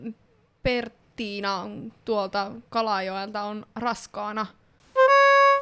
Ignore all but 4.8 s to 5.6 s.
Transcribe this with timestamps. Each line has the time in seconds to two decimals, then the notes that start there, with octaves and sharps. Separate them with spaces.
4.97 C5
5.08 C#5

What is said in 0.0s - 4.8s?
Perttiina tuolta Kalajoelta on raskaana,